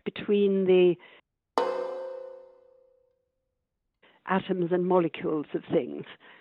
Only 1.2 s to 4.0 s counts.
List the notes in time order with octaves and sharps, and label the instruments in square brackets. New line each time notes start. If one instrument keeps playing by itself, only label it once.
[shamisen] F#3 [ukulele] B4 C5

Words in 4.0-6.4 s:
atoms and molecules of things,